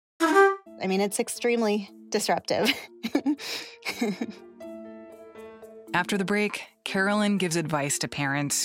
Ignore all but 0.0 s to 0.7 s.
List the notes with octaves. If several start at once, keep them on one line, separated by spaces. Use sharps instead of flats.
E4
D#4
G4